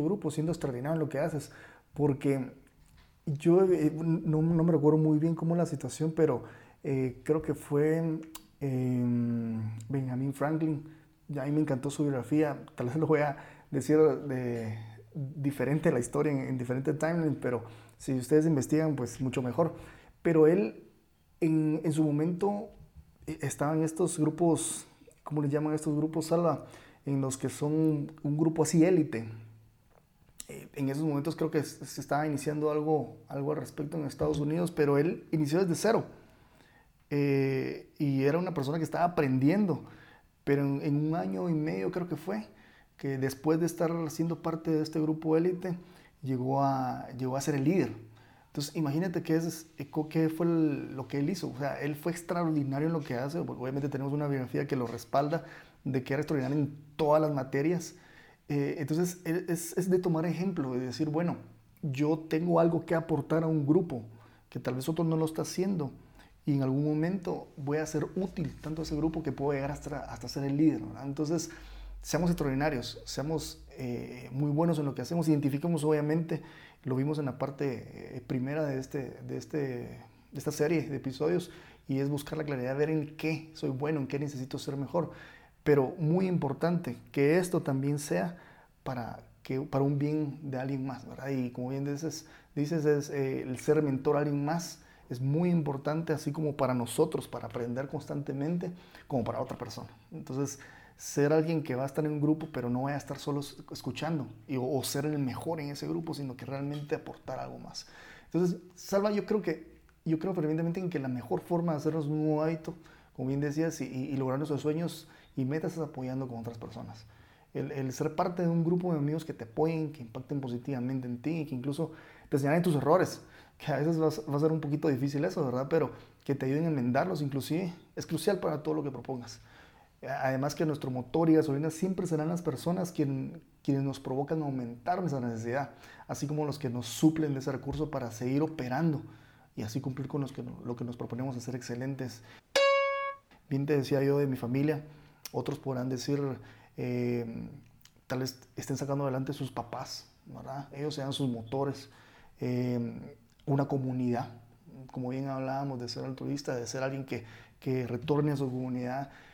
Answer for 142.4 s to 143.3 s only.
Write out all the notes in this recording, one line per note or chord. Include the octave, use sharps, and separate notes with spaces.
C#5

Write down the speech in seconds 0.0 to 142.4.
grupo, siendo extraordinario en lo que haces, porque yo eh, no, no, me recuerdo muy bien cómo la situación, pero eh, creo que fue eh, Benjamin Franklin, a mí me encantó su biografía, tal vez lo voy a decir de, diferente la historia en, en diferentes timelines, pero si ustedes investigan, pues mucho mejor. Pero él en, en su momento eh, estaban estos grupos, ¿cómo les llaman estos grupos, Salva? En los que son un grupo así élite. Eh, en esos momentos creo que se estaba iniciando algo, algo al respecto en Estados Unidos, pero él inició desde cero. Eh, y era una persona que estaba aprendiendo, pero en, en, un año y medio creo que fue, que después de estar siendo parte de este grupo élite, llegó a, llegó a ser el líder. Entonces, imagínate qué, es, qué fue lo que él hizo. O sea, él fue extraordinario en lo que hace. Obviamente tenemos una biografía que lo respalda de que era extraordinario en todas las materias. Eh, entonces, es, es, de tomar ejemplo, de decir, bueno, yo tengo algo que aportar a un grupo que tal vez otro no lo está haciendo y en algún momento voy a ser útil tanto a ese grupo que puedo llegar hasta, hasta ser el líder. Entonces, seamos extraordinarios, seamos eh, muy buenos en lo que hacemos, identifiquemos obviamente lo vimos en la parte eh, primera de, este, de, este, de esta serie de episodios y es buscar la claridad, ver en qué soy bueno, en qué necesito ser mejor. Pero muy importante que esto también sea para, que, para un bien de alguien más, ¿verdad? Y como bien dices, dices es, eh, el ser mentor a alguien más es muy importante, así como para nosotros, para aprender constantemente, como para otra persona. Entonces, ser alguien que va a estar en un grupo, pero no vaya a estar solo escuchando, y, o, ser el mejor en ese grupo, sino que realmente aportar algo más. Entonces, Salva, yo creo que, yo creo fervientemente en que la mejor forma de hacernos un nuevo hábito, como bien decías, y, lograr nuestros sueños y metas es apoyando con otras personas. El, ser parte de un grupo de amigos que te apoyen, que impacten positivamente en ti, y que incluso te señalen tus errores, que a veces va a ser un poquito difícil eso, ¿verdad? Pero que te ayuden a enmendarlos inclusive, es crucial para todo lo que propongas. Además que nuestro motor y gasolina siempre serán las personas quien, quienes nos provocan aumentar nuestra necesidad, así como los que nos suplen de ese recurso para seguir operando y así cumplir con los que, lo que nos proponemos hacer excelentes.